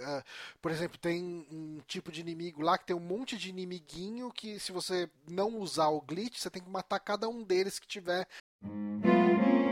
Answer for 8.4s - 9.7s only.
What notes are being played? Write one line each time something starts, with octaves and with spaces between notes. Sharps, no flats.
G#2
F#3 G#3 A3 B3 F4
A#3 C4 C#4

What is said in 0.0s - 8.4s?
É, por exemplo, tem um tipo de inimigo lá que tem um monte de inimiguinho que se você não usar o glitch, você tem que matar cada um deles que tiver